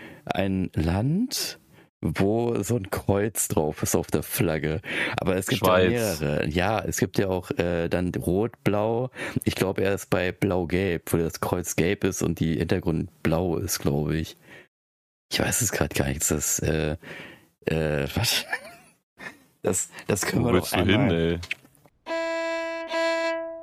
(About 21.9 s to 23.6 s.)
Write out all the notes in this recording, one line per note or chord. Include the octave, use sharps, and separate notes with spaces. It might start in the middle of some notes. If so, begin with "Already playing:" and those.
E4
E4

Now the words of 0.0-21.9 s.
ein Land, wo so ein Kreuz drauf ist auf der Flagge. Aber es gibt Schweiz. ja mehrere. Ja, es gibt ja auch äh, dann Rot-Blau. Ich glaube, er ist bei Blau-Gelb, wo das Kreuz gelb ist und die Hintergrund blau ist, glaube ich. Ich weiß es gerade gar nicht. Das, äh, äh, was? Das, das können wo wir doch einmal, hin,